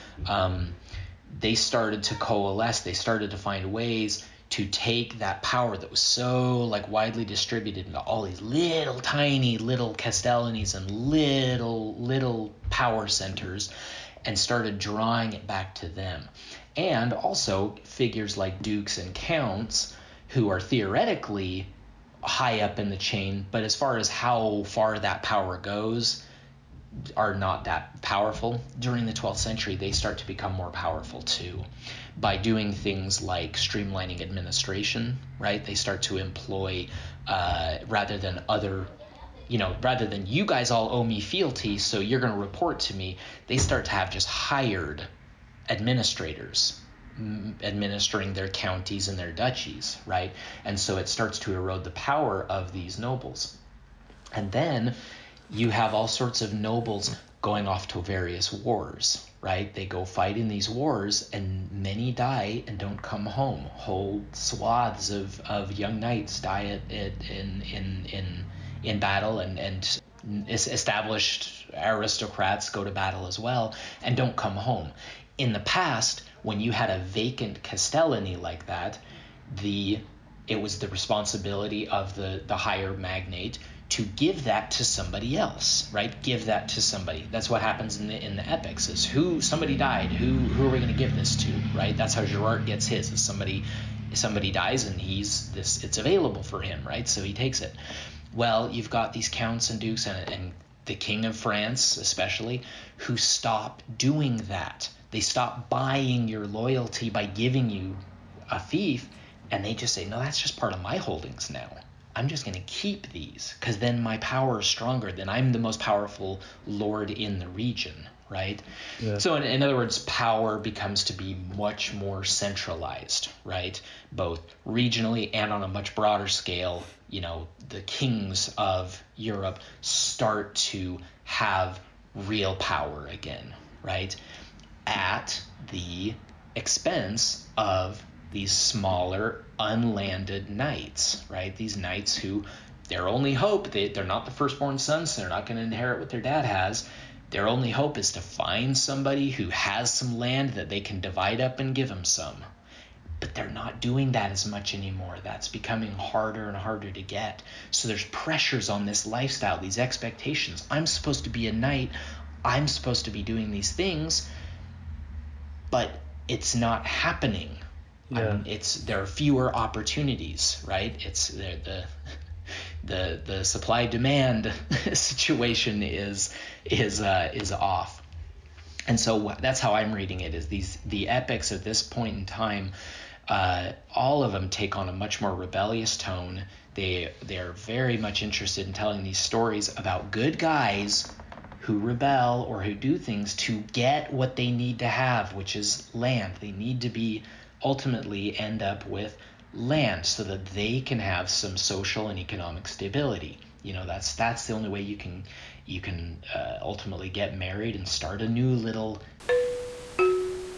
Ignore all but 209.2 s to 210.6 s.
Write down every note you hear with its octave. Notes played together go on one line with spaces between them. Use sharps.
B4
F#4